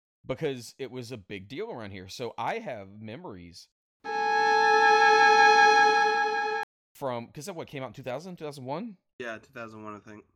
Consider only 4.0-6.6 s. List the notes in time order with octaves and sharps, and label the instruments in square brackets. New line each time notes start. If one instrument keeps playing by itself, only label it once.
[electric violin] A4 G#5